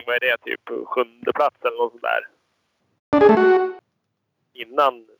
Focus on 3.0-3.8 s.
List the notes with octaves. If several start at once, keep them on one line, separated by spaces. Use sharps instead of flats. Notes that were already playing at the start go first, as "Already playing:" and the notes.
D4
G#4
A3
F#4